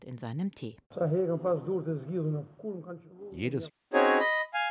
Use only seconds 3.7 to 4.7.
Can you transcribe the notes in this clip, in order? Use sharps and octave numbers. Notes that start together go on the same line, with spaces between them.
C4 C#4 D#4 F#4 G#4 C#5
D#5 B5
F5 G#5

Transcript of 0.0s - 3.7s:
in seinem Tee. Jedes